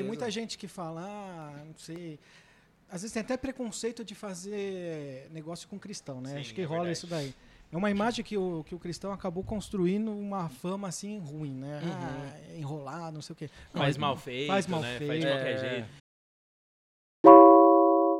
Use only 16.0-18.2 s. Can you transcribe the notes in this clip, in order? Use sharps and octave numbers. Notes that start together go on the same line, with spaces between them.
E4 G4 C#5 F5 B5 C#6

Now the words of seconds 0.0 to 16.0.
Tem muita gente que fala, ah, não sei. Às vezes tem até preconceito de fazer negócio com cristão, né? Sim, Acho que é rola verdade. isso daí. É uma imagem que o, que o cristão acabou construindo uma fama assim ruim, né? Uhum. Ah, enrolar, não sei o quê. Não, Faz mal feito, faz mal né? feito. Faz de qualquer É. jeito.